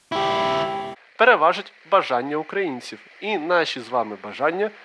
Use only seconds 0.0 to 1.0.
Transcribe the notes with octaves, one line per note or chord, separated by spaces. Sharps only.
E4 G4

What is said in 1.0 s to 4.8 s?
переважить бажання українців, і наші з вами бажання